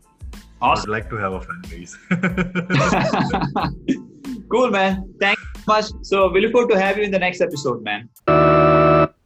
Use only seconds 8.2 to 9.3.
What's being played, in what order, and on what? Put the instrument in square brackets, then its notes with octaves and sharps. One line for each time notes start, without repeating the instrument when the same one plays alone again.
[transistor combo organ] D#2 E4 F#4 D5 E6